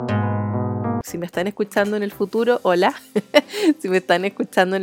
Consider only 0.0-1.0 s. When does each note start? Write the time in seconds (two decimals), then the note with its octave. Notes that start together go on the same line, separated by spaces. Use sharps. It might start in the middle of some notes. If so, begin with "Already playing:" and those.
Already playing: B2 A#3
0.09 G#2
0.23 B4
0.54 B2
0.84 A#3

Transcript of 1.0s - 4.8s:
si me están escuchando en el futuro, hola. si me están escuchando en